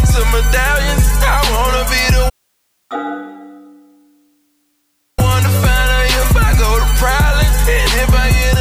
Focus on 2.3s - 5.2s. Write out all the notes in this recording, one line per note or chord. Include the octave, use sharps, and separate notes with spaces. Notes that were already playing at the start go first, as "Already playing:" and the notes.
D4 B4 C5 F5 D#6 E6